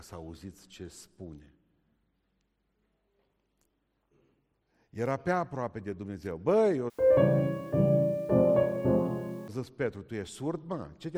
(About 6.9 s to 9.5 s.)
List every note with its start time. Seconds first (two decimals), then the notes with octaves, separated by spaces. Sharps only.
6.98 C5
7.10 D5
7.17 C#3 E3 G3 C#5
7.72 C#3 E3 G3 D5
8.29 C3 F3 G#3 D5
8.56 C#5
8.84 C3 F3 G#3